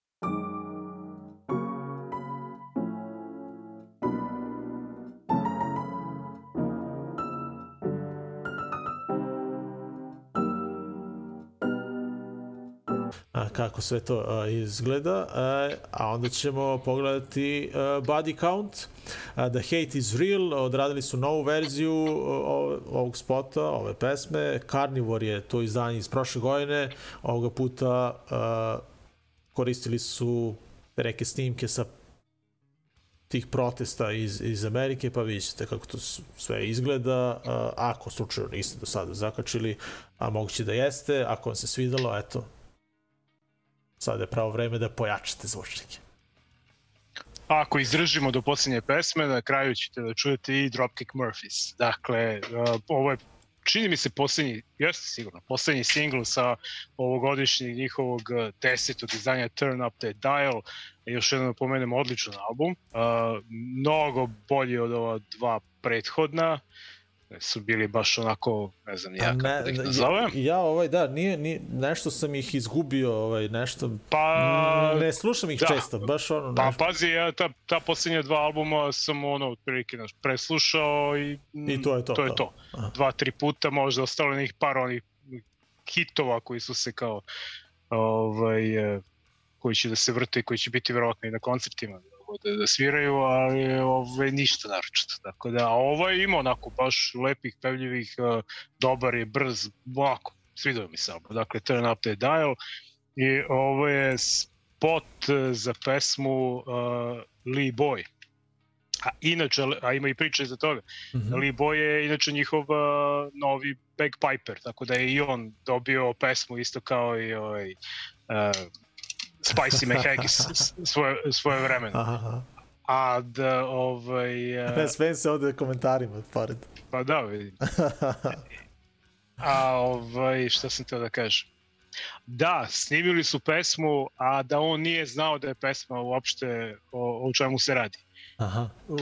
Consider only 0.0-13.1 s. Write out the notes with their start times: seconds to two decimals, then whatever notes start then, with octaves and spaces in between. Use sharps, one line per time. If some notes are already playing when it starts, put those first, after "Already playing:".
0.22 F#2 D#3 G#3 D6
1.49 C#3 F#3 A#3 C#6
2.12 B5
2.75 A2 F3 A3 C#4
4.02 C2 B2 F#3 A#3 D4 B5
5.29 F#2 C#3 E3 A3 C#4 A5
5.45 A#5
5.60 A#5
5.76 B5
6.55 E2 C#3 F3 A#3 D#4
7.18 E6
7.82 G2 D3 F#3
8.45 F6
8.58 E6
8.72 D#6
8.86 E6
9.09 C3 D#3 G3 C4
10.35 F#2 D#3 G3 A#3 E6
11.62 B2 G3 B3 D#4 F6
12.88 A#2 G3 B3 E6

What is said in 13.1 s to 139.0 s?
uh, kako sve to uh, izgleda, uh, a onda ćemo pogledati uh, Body Count, uh, The Hate is Real, odradili su novu verziju uh, ovog spota, ove pesme, Carnivore je to izdanje iz prošle godine, ovoga puta uh, koristili su neke snimke sa tih protesta iz, iz Amerike, pa vidjet ćete kako to sve izgleda, a, ako slučajno niste do sada zakačili, a moguće da jeste, ako vam se svidelo, eto, sada je pravo vreme da pojačate zvučnike. Ako izdržimo do posljednje pesme, na kraju ćete da čujete i Dropkick Murphys. Dakle, ovo je čini mi se poslednji, jeste sigurno, poslednji singl sa ovogodišnjeg njihovog uh, desetog izdanja Turn Up the Dial. Još jednom da pomenem odličan album. Uh, mnogo bolji od ova dva prethodna. Su bili baš onako, ne znam ja A kako da ih ja, nazovem. ja ovaj da, nije, nije, nešto sam ih izgubio, ovaj, nešto, Pa, ne slušam ih da. često, baš ono, Pa nešto. pazi, ja ta, ta posljednja dva albuma sam ono otprilike naš, preslušao i, mm, I to je to, to, je to. to. Aha. Dva, tri puta možda ostalo nekih par onih hitova koji su se kao ovaj, eh, koji će da se vrte i koji će biti verovatno i na koncertima da, da sviraju, ali ovaj, ništa naročito. Tako da, a ovo je ima onako baš lepih, pevljivih, eh, dobar je, brz, ovako, svidio mi se. Dakle, Turn Up the Dial i ovo je spot eh, za pesmu uh, Lee Boy. A inače, a ima i priče za toga. Mhm. Lee Boy je inače njihov uh, novi bagpiper, tako da je i on dobio pesmu isto kao i ovaj, uh, Spicy McHaggis svoje, svoje vremena. Aha, aha. A da, ovaj, uh, Ne, smijem se ovde komentarima, pored. pa da, vidim. A ovaj, šta sam teo da kažem? Da, snimili su pesmu, a da on nije znao da je pesma uopšte o, o čemu se radi. Aha.